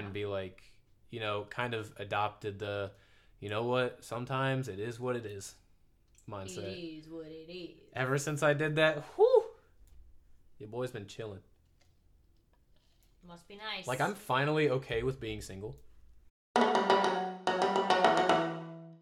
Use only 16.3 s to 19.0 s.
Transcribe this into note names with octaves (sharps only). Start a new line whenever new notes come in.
B3
A3
G3
G3
F#3
F#3
G3
G3
F#3
E3
F#3
E3